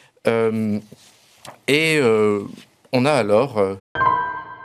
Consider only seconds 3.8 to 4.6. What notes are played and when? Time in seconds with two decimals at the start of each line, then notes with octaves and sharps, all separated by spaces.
3.95 G6
4.00 C6
4.06 B5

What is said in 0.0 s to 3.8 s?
Euh, et on a alors